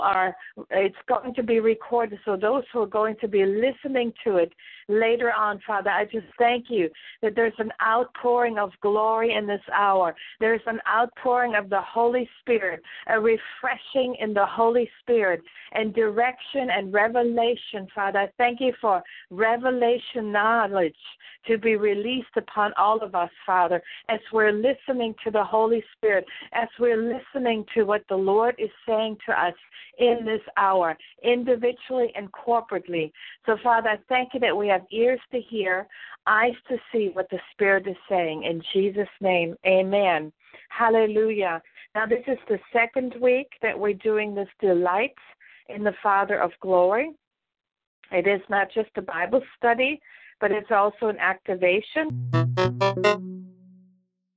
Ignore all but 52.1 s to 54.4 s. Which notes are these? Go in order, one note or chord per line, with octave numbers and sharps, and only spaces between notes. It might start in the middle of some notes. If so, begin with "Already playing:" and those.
Already playing: B2
B2 E3
F#3
B2
G3
F#3
G#3